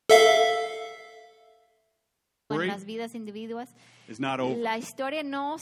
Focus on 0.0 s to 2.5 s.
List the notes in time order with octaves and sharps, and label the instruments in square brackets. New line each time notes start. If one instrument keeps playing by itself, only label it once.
[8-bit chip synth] A4 E5 F5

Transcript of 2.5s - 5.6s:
story en las vidas individuas. is not over. La historia no